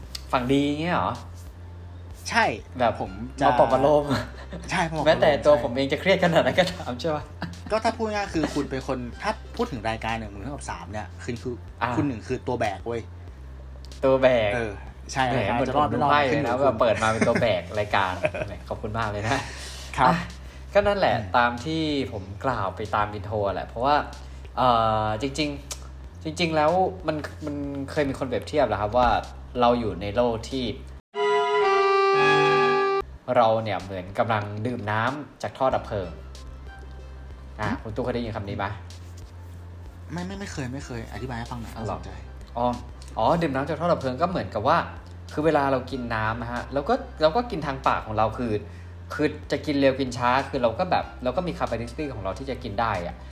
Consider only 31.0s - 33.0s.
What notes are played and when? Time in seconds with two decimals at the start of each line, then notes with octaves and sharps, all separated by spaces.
31.17 G#4 F5 B5
31.62 G4
32.13 D3 B3 G#5